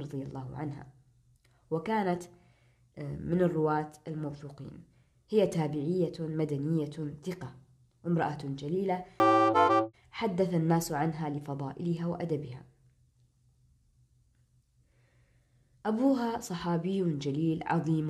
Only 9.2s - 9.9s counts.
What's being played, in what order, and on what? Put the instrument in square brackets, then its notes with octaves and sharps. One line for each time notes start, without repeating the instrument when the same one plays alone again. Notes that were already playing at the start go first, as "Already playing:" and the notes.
Already playing: [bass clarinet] A2 [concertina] G4
[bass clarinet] G2 [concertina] F4 A4
[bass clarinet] A2 [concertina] G4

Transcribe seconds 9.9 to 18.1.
حدث الناس عنها لفضائلها وأدبها. أبوها صحابي جليل عظيم